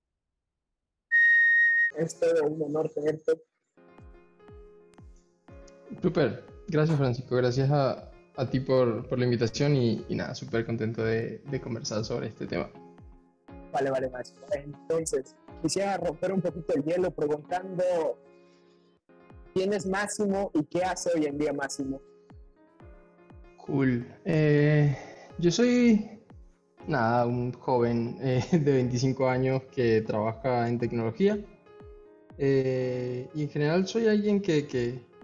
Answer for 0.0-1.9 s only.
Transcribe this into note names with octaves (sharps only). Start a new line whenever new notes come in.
A#6